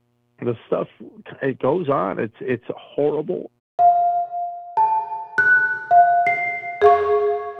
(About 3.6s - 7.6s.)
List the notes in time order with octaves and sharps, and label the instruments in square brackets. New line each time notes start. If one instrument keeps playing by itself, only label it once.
[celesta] F5
A5
F#6
F5
C7
[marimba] G#4 F5 C#6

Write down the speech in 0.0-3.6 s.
the stuff it goes on. It's it's horrible.